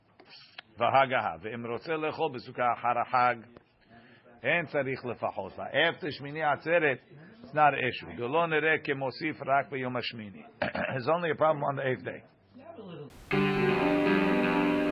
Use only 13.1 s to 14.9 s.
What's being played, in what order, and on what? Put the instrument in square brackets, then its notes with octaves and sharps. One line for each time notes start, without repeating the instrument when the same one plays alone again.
[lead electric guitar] D3 [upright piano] G3
[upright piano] B2
[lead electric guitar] F2
[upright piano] D4
[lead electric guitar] F2 [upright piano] G3
[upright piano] B3
[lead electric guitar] F2
[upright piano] D4